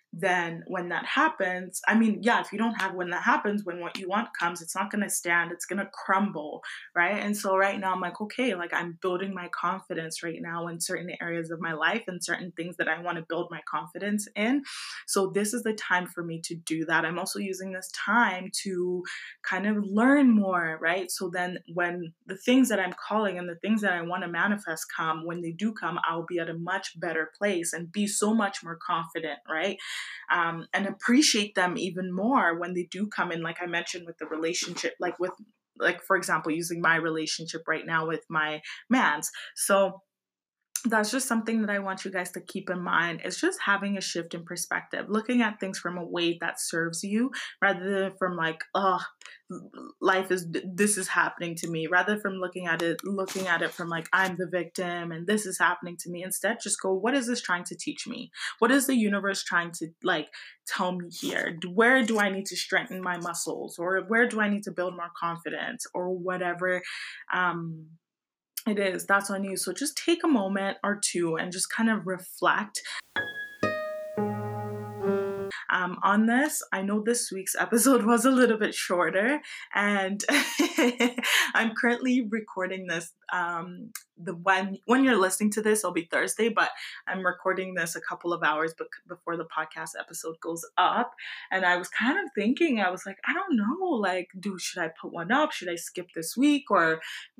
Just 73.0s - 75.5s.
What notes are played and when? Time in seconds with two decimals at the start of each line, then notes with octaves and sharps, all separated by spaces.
73.16 G#6
73.63 D#5
74.17 A2 G#3
75.02 G3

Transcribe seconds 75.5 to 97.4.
um, on this. I know this week's episode was a little bit shorter and i'm currently recording this um, the when when you're listening to this it'll be thursday but i'm recording this a couple of hours before the podcast episode goes up. And i was kind of thinking i was like i don't know like do should i put one up? Should i skip this week or